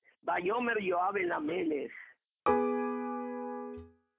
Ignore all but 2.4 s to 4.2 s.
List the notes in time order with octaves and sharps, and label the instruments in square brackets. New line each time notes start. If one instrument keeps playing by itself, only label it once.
[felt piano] B3 G#4 B4 G#5 D6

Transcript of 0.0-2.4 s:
Bayomer Joab el Amelech,